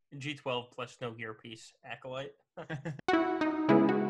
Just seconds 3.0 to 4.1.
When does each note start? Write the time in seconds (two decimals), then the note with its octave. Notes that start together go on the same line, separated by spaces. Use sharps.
3.08 F#4
3.13 E4
3.41 D#4
3.69 C#3 G#3 B3 E4
3.89 F#4